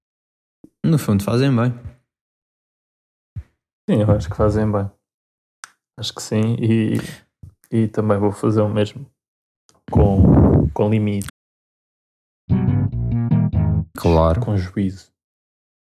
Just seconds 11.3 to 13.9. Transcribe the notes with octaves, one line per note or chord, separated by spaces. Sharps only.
F#1 B2 F#3 G3
A1 G2 C#3 B3
A#1
A#2
A2 D#3 G3 A#3
E2 G#2 D#3